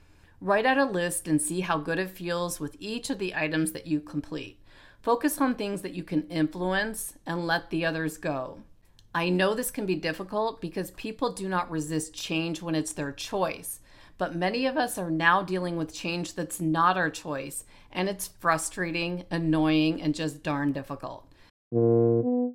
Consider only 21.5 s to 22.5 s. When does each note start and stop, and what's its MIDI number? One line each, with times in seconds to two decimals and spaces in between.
21.73 22.20 46
22.23 22.45 59